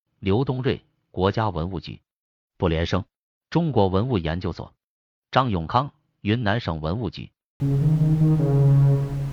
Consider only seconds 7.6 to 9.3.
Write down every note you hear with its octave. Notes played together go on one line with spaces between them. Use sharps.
C#3
D#3
D#3
D#3
C#3